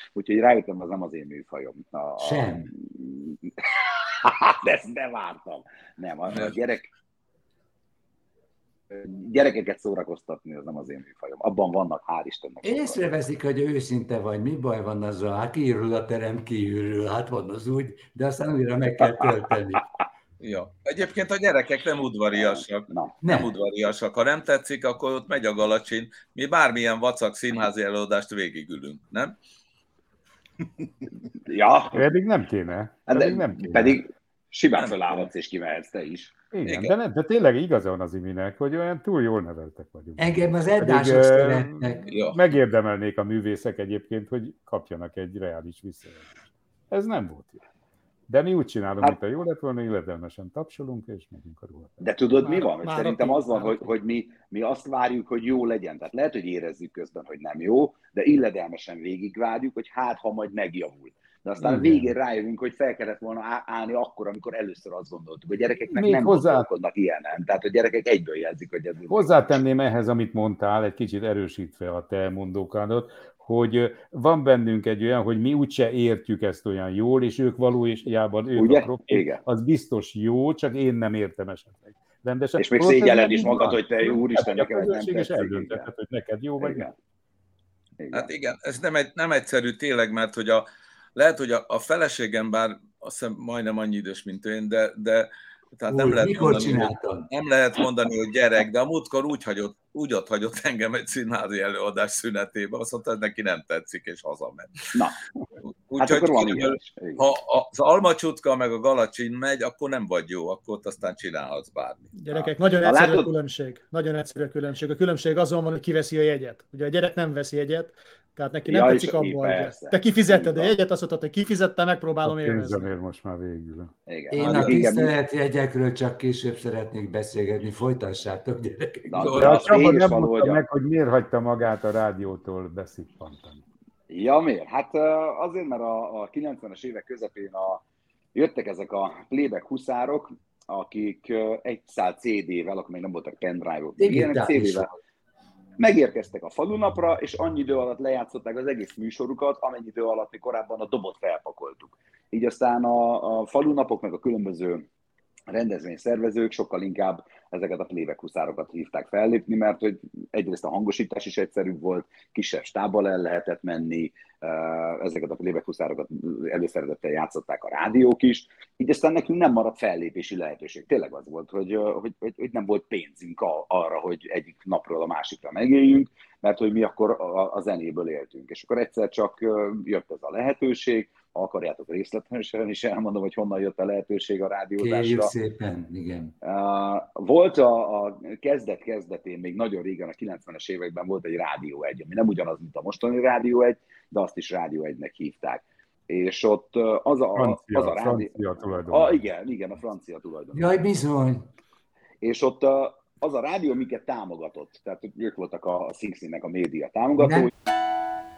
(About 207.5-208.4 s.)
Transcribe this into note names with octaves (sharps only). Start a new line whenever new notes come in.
E4 F#5 A5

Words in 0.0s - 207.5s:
Úgyhogy rájöttem, az nem az én műfajom. A, a... Sem. De ezt nem vártam. Nem, a, a gyerek gyerekeket szórakoztatni, az nem az én műfajom. Abban vannak, hál' Istennek. Észreveszik, hogy őszinte vagy, mi baj van azzal? Hát kiürül a terem, kiürül, hát van az úgy, de aztán újra meg kell tölteni. Ja. Egyébként a gyerekek nem udvariasak. Na, Nem Nem. udvariasak. Ha nem tetszik, akkor ott megy a galacsin. Mi bármilyen vacak színházi előadást végigülünk, nem? ja, Pedig nem kéne. Hát Pedig de, nem kéne. pedig simán felállhatsz és kimehetsz te is. Igen, Igen. De, nem, de tényleg igaza van az Iminek, hogy olyan túl jól neveltek vagyunk. Engem az eddások szeretnek. Ja. Megérdemelnék a művészek egyébként, hogy kapjanak egy reális visszajelzést. Ez nem volt jó. De mi úgy csinálunk, Hát- mint a jó lett volna, illedelmesen tapsolunk, és megyünk a ruhat. De tudod, Már- mi van? Hogy már szerintem aki- az van, hogy, hogy mi, mi azt várjuk, hogy jó legyen. Tehát lehet, hogy érezzük közben, hogy nem jó, de illedelmesen végigvárjuk, hogy hát, ha majd megjavul. De aztán Igen. végén rájövünk, hogy fel kellett volna állni akkor, amikor először azt gondoltuk. A gyerekeknek Még nem hozzá- gondolkodnak ilyenen. Tehát a gyerekek egyből jelzik, hogy ez... Hozzátenném ehhez, amit mondtál, egy kicsit erősítve a te mondókádat, hogy van bennünk egy olyan, hogy mi úgyse értjük ezt olyan jól, és ők valójában ők Ugye? a profi, Igen. az biztos jó, csak én nem értem esetleg. Rendesen. És még nem is magad, hogy te jó úristen, Hát, nekem ez nem tetszik, hogy neked jó vagy nem. Igen. Igen. Hát igen, ez nem, egy, nem egyszerű tényleg, mert hogy a, lehet, hogy a, a feleségem bár azt hiszem majdnem annyi idős, mint én, de, de tehát nem Úgy, lehet, mikor mondani, hogy, csináltam? nem lehet mondani, hogy gyerek, de a múltkor úgy, hagyott, úgy ott hagyott engem egy színházi előadás szünetébe, azt mondta, hogy neki nem tetszik, és hazament. Na, hát Úgyhogy ilyen. is. Igen. ha az almacsutka meg a galacsin megy, akkor nem vagy jó, akkor ott aztán csinálhatsz bármit. Gyerekek, nagyon Na, egyszerű a különbség. Nagyon egyszerű a különbség. A különbség azon van, hogy kiveszi a jegyet. Ugye a gyerek nem veszi jegyet, tehát neki nem Ja, tetszik abban, hogy te kifizetted a jegyet, azt mondtad, hogy kifizettem, megpróbálom A élvezni. pénzemért most már végül. Igen. Én a tisztelet jegyekről csak később szeretnék beszélgetni. Folytassátok, gyerekek. Na, De a Csaba nem mondta meg, hogy miért hagyta magát a rádiótól beszippantani. Ja, miért? Hát azért, mert a, a 90-es évek közepén a, jöttek ezek a playback huszárok, akik egy szál CD-vel, akkor még nem voltak pendrive-ok, ilyenek, CD-vel megérkeztek a falunapra, és annyi idő alatt lejátszották az egész műsorukat, amennyi idő alatt mi korábban a dobot felpakoltuk. Így aztán a, a falunapok, meg a különböző rendezvényszervezők sokkal inkább ezeket a playback huszárokat hívták fellépni, mert hogy egyrészt a hangosítás is egyszerűbb volt, kisebb stábbal el lehetett menni, ezeket a playback huszárokat előszeretettel játszották a rádiók is, így aztán nekünk nem maradt fellépési lehetőség. Tényleg az volt, hogy, hogy, hogy, hogy nem volt pénzünk arra, hogy egyik napról a másikra megéljünk, mert hogy mi akkor a, a zenéből éltünk. És akkor egyszer csak jött ez a lehetőség, akarjátok részletesen is elmondom, hogy honnan jött a lehetőség a rádiózásra. Kérjük szépen, igen. Volt a, a kezdet-kezdetén, még nagyon régen, a 90-es években volt egy Rádió egy, ami nem ugyanaz, mint a mostani Rádió egy, de azt is Rádió egynek hívták. És ott az a, francia, az a rádió... Francia tulajdon. A, igen, igen, a francia tulajdon. Jaj, bizony. És ott az a rádió, miket támogatott. Tehát ők voltak a Sing a média támogatói.